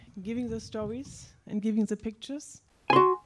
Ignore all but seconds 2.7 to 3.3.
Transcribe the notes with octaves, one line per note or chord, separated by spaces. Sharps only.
F#4 G#5 C6